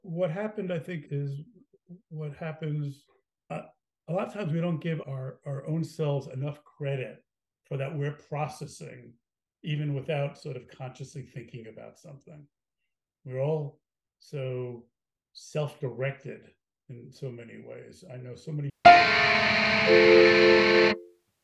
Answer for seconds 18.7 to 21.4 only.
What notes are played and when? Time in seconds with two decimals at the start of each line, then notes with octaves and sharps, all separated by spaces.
18.86 G#3 A3 F5
19.86 F4 A4 C5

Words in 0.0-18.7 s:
what happened, I think, is what happens. Uh, a lot of times we don't give our, our own selves enough credit for that we're processing, even without sort of consciously thinking about something. We're all so self directed in so many ways. I know so many